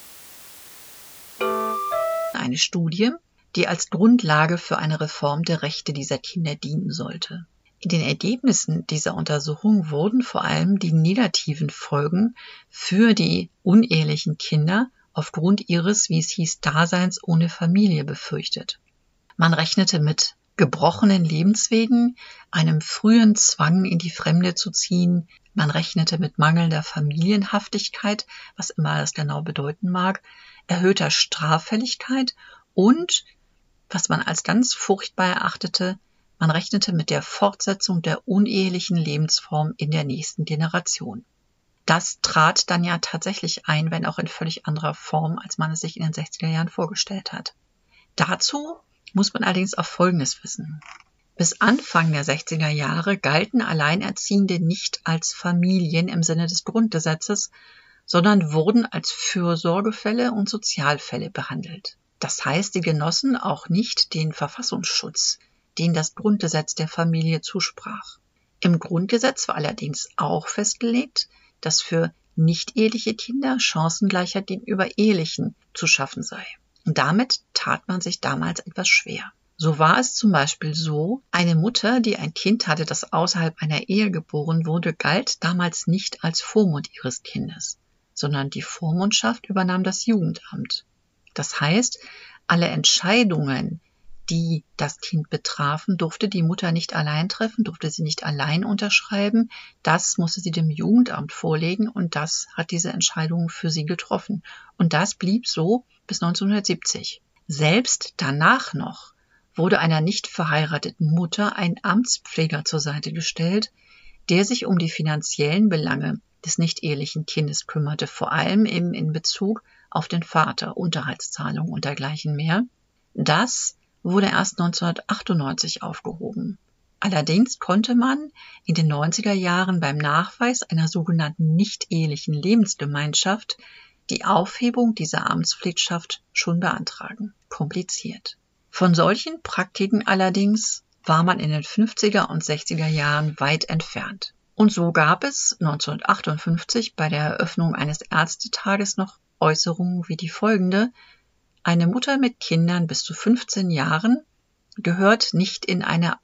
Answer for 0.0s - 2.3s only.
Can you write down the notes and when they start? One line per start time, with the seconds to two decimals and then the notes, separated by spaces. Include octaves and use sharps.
1.41 A3 G4 B4 D6 F6
1.92 D#5 E5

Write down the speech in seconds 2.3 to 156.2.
eine Studie, die als Grundlage für eine Reform der Rechte dieser Kinder dienen sollte. In den Ergebnissen dieser Untersuchung wurden vor allem die negativen Folgen für die unehelichen Kinder aufgrund ihres, wie es hieß, Daseins ohne Familie befürchtet. Man rechnete mit gebrochenen Lebenswegen, einem frühen Zwang in die Fremde zu ziehen, man rechnete mit mangelnder Familienhaftigkeit, was immer das genau bedeuten mag, erhöhter Straffälligkeit und, was man als ganz furchtbar erachtete, man rechnete mit der Fortsetzung der unehelichen Lebensform in der nächsten Generation. Das trat dann ja tatsächlich ein, wenn auch in völlig anderer Form, als man es sich in den 60er Jahren vorgestellt hat. Dazu muss man allerdings auch Folgendes wissen. Bis Anfang der 60er Jahre galten Alleinerziehende nicht als Familien im Sinne des Grundgesetzes, sondern wurden als Fürsorgefälle und Sozialfälle behandelt. Das heißt, sie genossen auch nicht den Verfassungsschutz, den das Grundgesetz der Familie zusprach. Im Grundgesetz war allerdings auch festgelegt, dass für nicht-eheliche Kinder Chancengleichheit gegenüber Ehelichen zu schaffen sei. Und damit tat man sich damals etwas schwer. So war es zum Beispiel so, eine Mutter, die ein Kind hatte, das außerhalb einer Ehe geboren wurde, galt damals nicht als Vormund ihres Kindes, sondern die Vormundschaft übernahm das Jugendamt. Das heißt, alle Entscheidungen, die das Kind betrafen, durfte die Mutter nicht allein treffen, durfte sie nicht allein unterschreiben. Das musste sie dem Jugendamt vorlegen und das hat diese Entscheidung für sie getroffen. Und das blieb so bis 1970. Selbst danach noch wurde einer nicht verheirateten Mutter ein Amtspfleger zur Seite gestellt, der sich um die finanziellen Belange des nicht-ehelichen Kindes kümmerte, vor allem eben in Bezug auf den Vater, Unterhaltszahlungen und dergleichen mehr. Das wurde erst 1998 aufgehoben. Allerdings konnte man in den 90er Jahren beim Nachweis einer sogenannten nicht-ehelichen Lebensgemeinschaft die Aufhebung dieser Amtspflichtschaft schon beantragen. Kompliziert. Von solchen Praktiken allerdings war man in den 50er und 60er Jahren weit entfernt. Und so gab es 1958 bei der Eröffnung eines Ärztetages noch Äußerungen wie die folgende. Eine Mutter mit Kindern bis zu 15 Jahren gehört nicht in eine